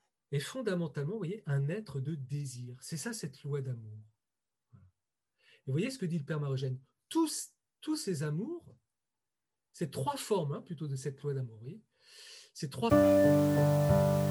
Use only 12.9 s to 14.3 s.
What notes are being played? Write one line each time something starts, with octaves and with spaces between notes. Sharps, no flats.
G2 D4 D5
D3
D3
G2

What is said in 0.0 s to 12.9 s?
est fondamentalement, voyez, un être de désir. C'est ça cette loi d'amour. Et vous voyez ce que dit le Père Marogène tous, tous ces amours, ces trois formes hein, plutôt de cette loi d'amour, ces trois